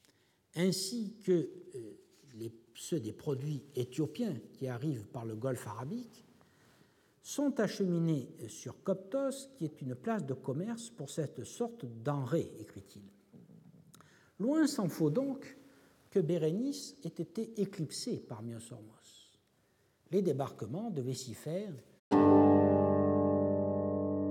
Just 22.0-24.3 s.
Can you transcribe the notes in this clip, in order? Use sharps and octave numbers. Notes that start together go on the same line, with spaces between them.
G2 D3 G#3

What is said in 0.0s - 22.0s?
ainsi que euh, ceux des produits éthiopiens qui arrivent par le golfe arabique, sont acheminés sur Coptos, qui est une place de commerce pour cette sorte denrée, écrit-il. Loin s'en faut donc que Bérénice ait été éclipsée par Myosormos. les débarquements devaient s'y faire